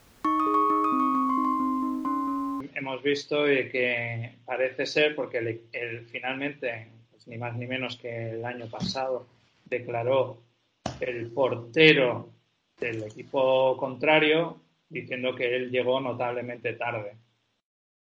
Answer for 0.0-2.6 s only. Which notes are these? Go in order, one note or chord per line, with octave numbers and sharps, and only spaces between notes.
D#4 C#6
D#6
G#4
C#6
D#4 C#6
D#6
C4
C#6
C4 C#6
C6
D#4
C6
C4
D#4
C#4 C6
C#4